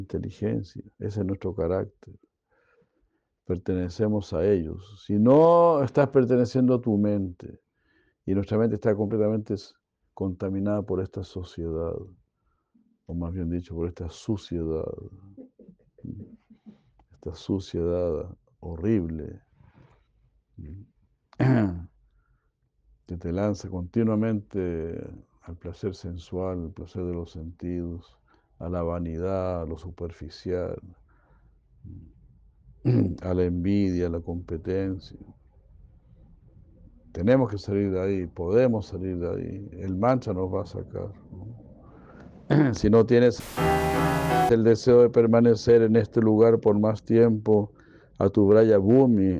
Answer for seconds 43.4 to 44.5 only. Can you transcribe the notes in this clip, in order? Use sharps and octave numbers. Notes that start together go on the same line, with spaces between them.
D#2 C#3 E3 G4
D#2 C#3 E3
E3 F#4